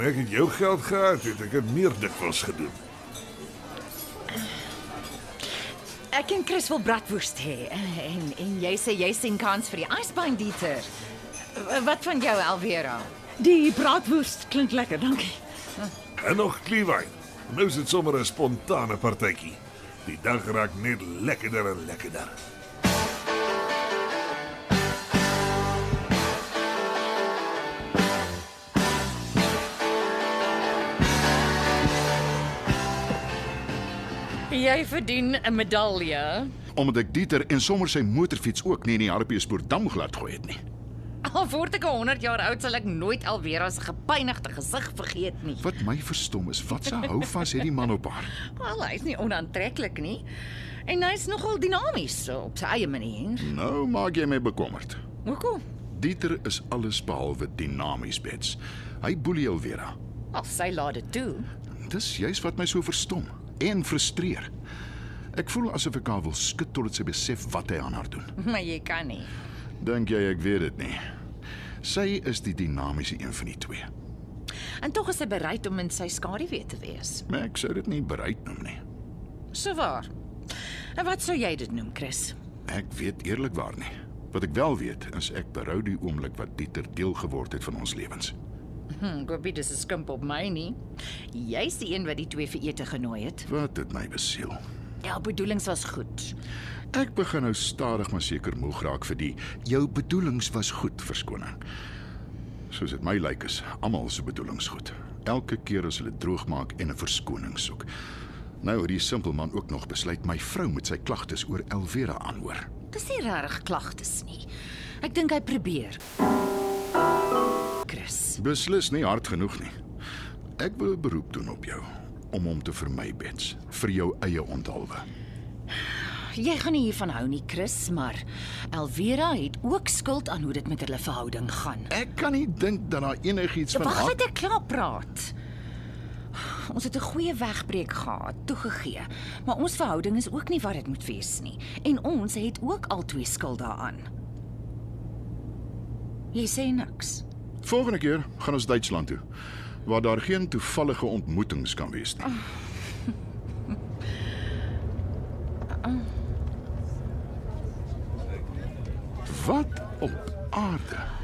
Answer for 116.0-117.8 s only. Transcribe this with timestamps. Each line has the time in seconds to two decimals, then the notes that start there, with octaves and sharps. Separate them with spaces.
116.19 F#2 B2 G3 G4
116.94 D#2 B2 F4 G4 E5 B5 F6
117.32 G#3 A3 B3 D#4 A#4 C#6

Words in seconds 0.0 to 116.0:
ek het jou geld gehad, het ek dit meer dikwels gedoen. Ek en Chris wil bratwurst hê en en jy sê jy sien kans vir die ysbein Dieter. Wat van jou Alvera? Die braadwoest klink lekker, dankie. En nog kliewyn. Nou is dit sommer 'n spontane partytjie. Die dag raak net lekkerder en lekkerder. Jy verdien 'n medalje. Omdat ek Dieter en sommer sy motorfiets ook nie in die Hartbeespoort dam glad gooi het nie. Al word ek 100 jaar oud, sal ek nooit Alvera se gepynigde gesig vergeet nie. Wat my verstom is, wat se hou vas het die man op haar? Wel, hy's nie onaantreklik nie. En hy's nogal dinamies op sy eie manier. Nou maak jy my bekommerd. Hoekom? Dieter is alles behalwe dinamies, Bets. Hy boelie Elvira. Al sy laat dit toe. Dis juis wat my so verstom en frustreer. Ek voel asof ek haar wil skud totdat sy besef wat hy aan haar doen. Maar jy kan nie. Dink jy ek weet dit nie? Sy is die dinamiese een van die twee. En tog is hy bereid om in sy skaduwee te wees. Maar ek sou dit nie bereid noem nie. So waar. En wat sou jy dit noem, Chris? Ek weet eerlikwaar nie. Wat ek wel weet, is ek berou die oomblik wat Dieter deel geword het van ons lewens. Hm, ek hoop dit is 'n skimp op my nie. Jy's die een wat die twee vir ete genooi het. Wat het my besiel. Ja, bedoelings was goed. Ek begin nou stadig maar seker moeg raak vir die jou bedoelings was goed verskoning. Soos dit my lyk is almal se bedoelings goed. Elke keer as hulle droog maak en 'n verskoning soek. Nou het die simpel man ook nog besluit my vrou moet sy klagtes oor Elvera aanhoor. Dis nie regtig klagtes nie. Ek dink hy probeer,